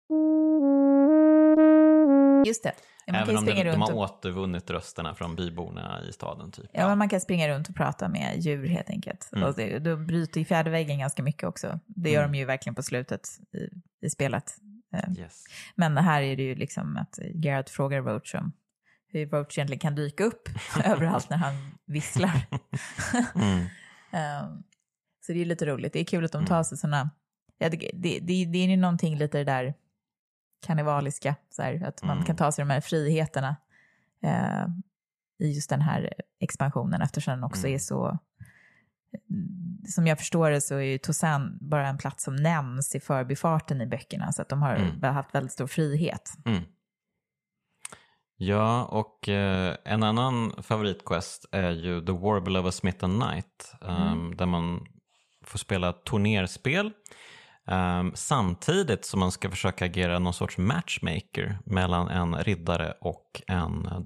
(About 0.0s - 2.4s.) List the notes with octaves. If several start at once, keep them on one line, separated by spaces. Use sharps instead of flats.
D#4
C#4
D#4
D#4
C#4